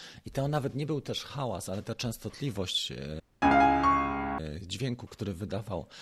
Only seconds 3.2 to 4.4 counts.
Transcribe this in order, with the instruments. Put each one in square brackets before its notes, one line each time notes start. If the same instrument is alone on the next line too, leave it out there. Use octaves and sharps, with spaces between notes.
[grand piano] C#2 C#3 G#3 G#5
F5
G#5
C#6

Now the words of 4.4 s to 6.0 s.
dźwięku, który wydawał,